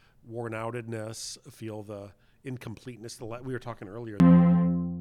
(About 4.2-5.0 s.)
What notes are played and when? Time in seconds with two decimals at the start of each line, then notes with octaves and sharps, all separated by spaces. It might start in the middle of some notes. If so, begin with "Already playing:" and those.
Already playing: F2 F3 C4